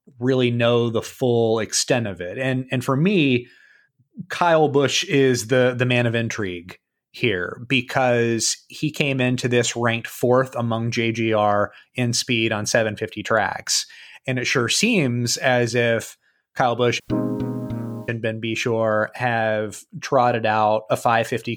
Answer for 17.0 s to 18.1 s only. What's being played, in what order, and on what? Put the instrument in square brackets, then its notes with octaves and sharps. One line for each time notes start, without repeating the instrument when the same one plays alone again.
[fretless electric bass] B2 [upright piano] D#3 G#3 C4 D#4 G#4
[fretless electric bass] B2
A#2